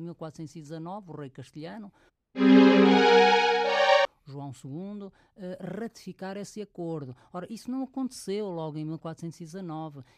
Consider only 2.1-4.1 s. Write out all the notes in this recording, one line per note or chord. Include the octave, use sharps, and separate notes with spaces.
G3 C4 G#4
A#4 F#5 G#5
C#5 D5 G5 A#5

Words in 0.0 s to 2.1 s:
1419, o rei castelhano,